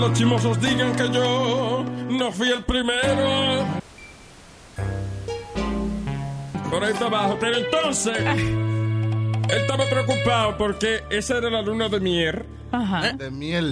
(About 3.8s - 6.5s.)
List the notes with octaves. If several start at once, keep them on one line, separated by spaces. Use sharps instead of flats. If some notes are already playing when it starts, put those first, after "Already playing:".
D7
C2 G2 G#6
A#4 G#5
A1 F3 G#3 G4 D5 C6
C#3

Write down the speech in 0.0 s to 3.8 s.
los chimosos digan que yo no fui el primero